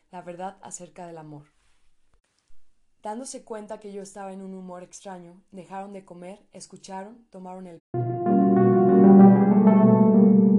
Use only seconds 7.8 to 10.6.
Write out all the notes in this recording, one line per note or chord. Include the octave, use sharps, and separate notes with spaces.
B2 F4
F4
G3 A#3 C#4 F4
F#4
B2 F#4
F4
G3 A#3 C#4 F#4
G3 G4
B2 G3 G4
G#3 G#4
G3 A3 A#3 A4
A3 A4
B2
G3 A#3